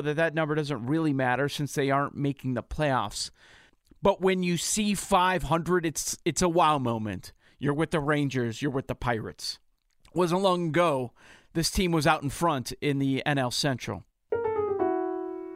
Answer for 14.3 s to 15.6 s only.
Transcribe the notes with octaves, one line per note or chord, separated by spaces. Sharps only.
A#4
A4
G#4
G4
E4 F#4